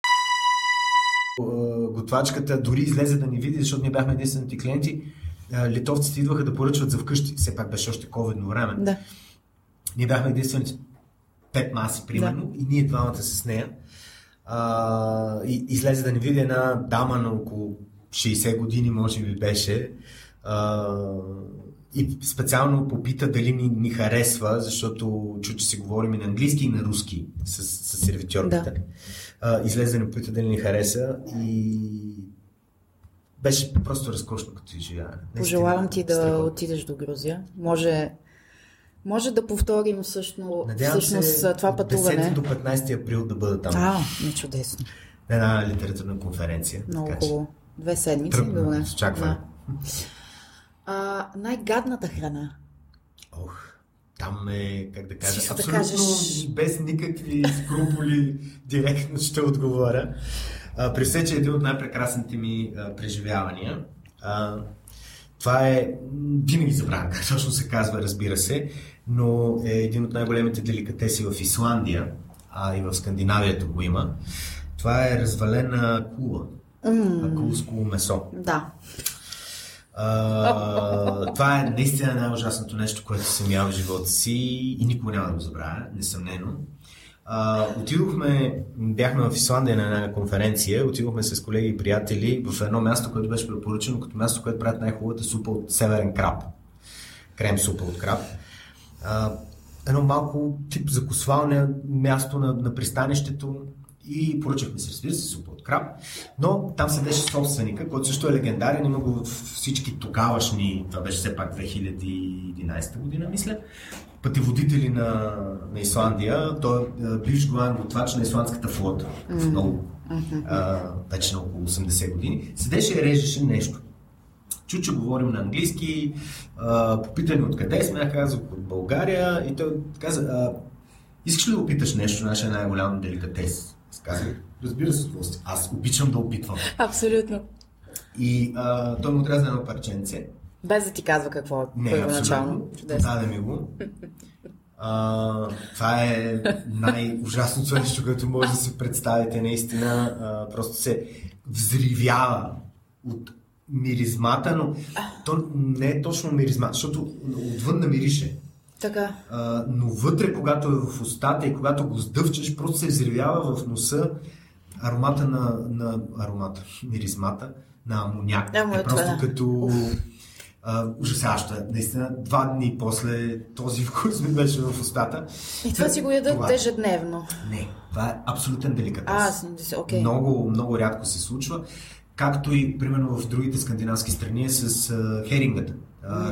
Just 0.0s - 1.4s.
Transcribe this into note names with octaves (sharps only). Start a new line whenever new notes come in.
B5